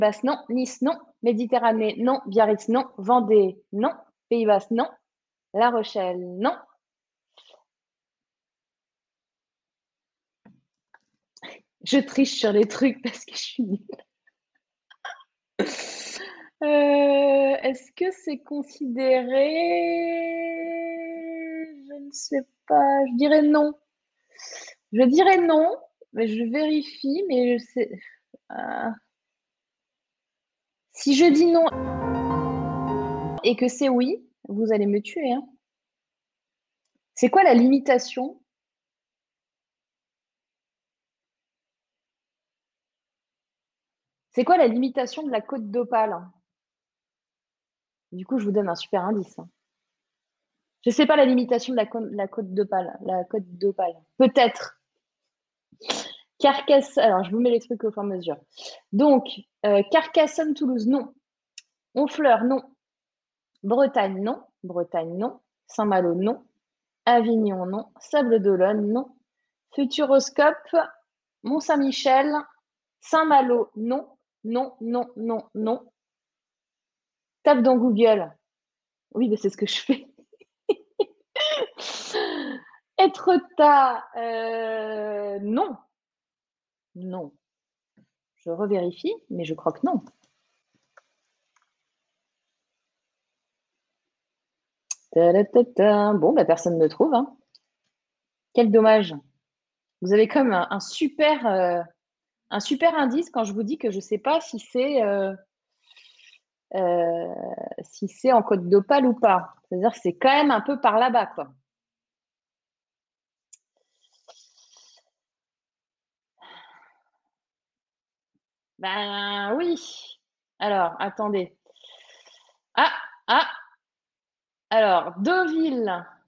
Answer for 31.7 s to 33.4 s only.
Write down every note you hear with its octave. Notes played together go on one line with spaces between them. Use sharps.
F1 C5
D#2 C5
F1 A#4
F1 A#5
D#3 C6
F1
D#2
F1
G#3 A#5
D#2
D#3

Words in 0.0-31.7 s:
Basque, non. Nice, non. Méditerranée, non. Biarritz, non. Vendée, non. Pays Basque, non. La Rochelle, non. Je triche sur les trucs parce que je suis. Euh, est-ce que c'est considéré? Je ne sais pas. Je dirais non. Je dirais non, mais je vérifie, mais je sais. Euh, si je dis non